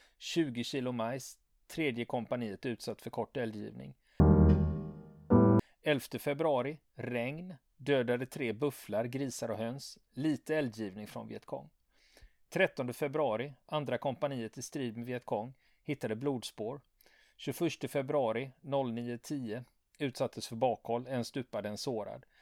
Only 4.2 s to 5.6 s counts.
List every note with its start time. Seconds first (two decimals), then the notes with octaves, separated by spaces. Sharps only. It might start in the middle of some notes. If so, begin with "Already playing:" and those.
Already playing: E1 D#2 D#3 G3
5.30 A2 G3 B3